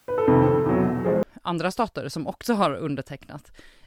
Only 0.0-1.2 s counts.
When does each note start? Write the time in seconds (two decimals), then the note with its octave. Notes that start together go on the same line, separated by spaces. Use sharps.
0.08 B4
0.18 A4
0.27 F2 C3 D#3
0.66 E2 B2 F#3
1.05 F3 G#3 G#4